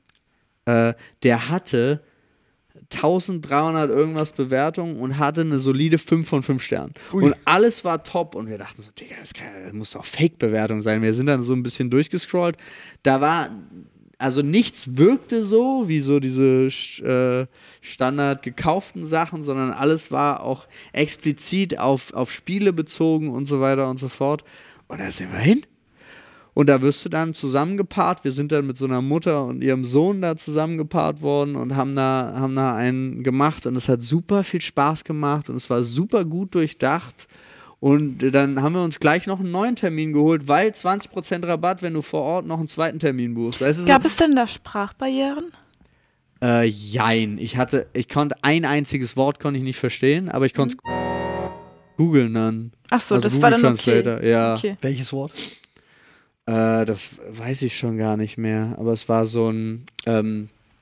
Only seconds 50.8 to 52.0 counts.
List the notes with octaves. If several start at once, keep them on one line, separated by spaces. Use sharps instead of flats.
E2 B2 F#3 A#5